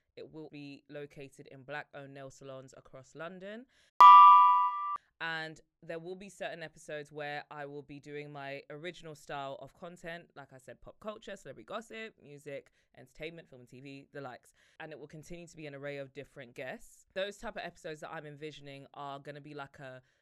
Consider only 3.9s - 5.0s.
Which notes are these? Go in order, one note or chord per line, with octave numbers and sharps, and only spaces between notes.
B5 D6